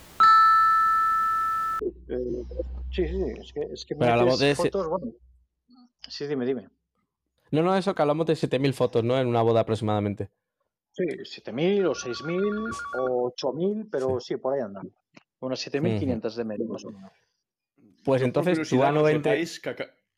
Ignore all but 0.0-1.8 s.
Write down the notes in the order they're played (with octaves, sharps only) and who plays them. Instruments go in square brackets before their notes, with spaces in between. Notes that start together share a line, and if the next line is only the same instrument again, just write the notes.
[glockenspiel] E6 A6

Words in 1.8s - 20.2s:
eh, sí, sí, es que, es que Pero la de ese- fotos, bueno. Sí, dime, dime. No, no, eso que hablamos de 7000 fotos, ¿no? En una boda aproximadamente. Sí, 7.000 o 6.000 o 8.000, pero sí, por ahí andan. Unas 7.500 de media, más o menos. Pues Yo, entonces tu curiosidad, que os A90. sepáis que acá-